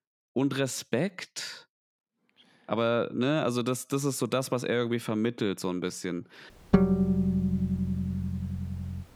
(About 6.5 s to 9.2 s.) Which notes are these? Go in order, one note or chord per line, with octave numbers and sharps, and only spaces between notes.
F1 F#3 G3